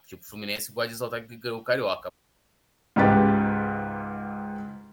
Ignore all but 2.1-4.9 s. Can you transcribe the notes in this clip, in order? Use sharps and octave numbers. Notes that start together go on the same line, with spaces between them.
C#2 G#2 G4 B4 A6